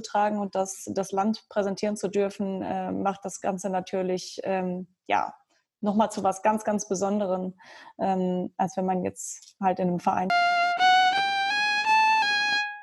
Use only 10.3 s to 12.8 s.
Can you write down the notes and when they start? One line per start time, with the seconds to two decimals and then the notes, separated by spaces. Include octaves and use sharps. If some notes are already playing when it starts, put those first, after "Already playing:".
Already playing: F5
10.79 F#5
11.15 G5
11.51 G#5
11.87 A5
12.23 G#5